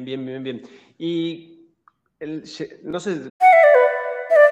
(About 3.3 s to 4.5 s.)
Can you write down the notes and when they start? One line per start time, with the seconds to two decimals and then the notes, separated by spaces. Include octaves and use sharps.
3.41 F#5
3.53 E5
3.64 D5
3.75 B4
4.30 E5
4.36 D5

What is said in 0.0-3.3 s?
bien, bien, bien. Y no sé,